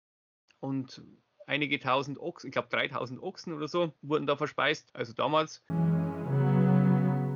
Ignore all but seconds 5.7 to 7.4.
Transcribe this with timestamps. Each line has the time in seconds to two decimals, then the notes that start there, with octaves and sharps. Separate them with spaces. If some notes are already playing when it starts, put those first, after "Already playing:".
Already playing: F#2 E3 G#3 C#4
6.28 C#3 F#3 B3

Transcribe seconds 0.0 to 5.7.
und einige tausend Ochsen, ich glaube 3000 Ochsen oder so, wurden da verspeist, also damals.